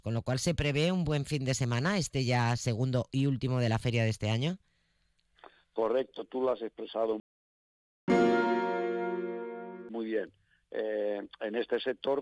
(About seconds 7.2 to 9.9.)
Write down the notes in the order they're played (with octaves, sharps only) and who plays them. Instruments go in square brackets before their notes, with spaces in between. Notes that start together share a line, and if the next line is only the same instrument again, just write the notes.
[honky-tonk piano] F#3 A#3 F4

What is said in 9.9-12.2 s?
muy bien. Eh, en este sector,